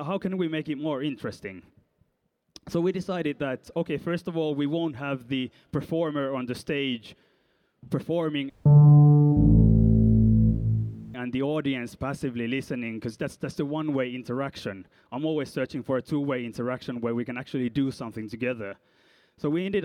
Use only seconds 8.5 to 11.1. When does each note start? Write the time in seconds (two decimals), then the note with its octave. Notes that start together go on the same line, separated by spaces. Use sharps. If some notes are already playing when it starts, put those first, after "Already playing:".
8.65 D3
9.36 A1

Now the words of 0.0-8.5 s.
how can we make it more interesting? so we decided that okay, first of all, we won't have the performer on the stage performing